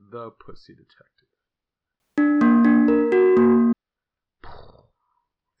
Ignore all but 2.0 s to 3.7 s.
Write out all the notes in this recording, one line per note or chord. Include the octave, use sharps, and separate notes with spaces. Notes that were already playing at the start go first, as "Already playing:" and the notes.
D4
A#3
D4
A#4
F#4
A#3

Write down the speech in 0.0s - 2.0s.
The Pussy Detective?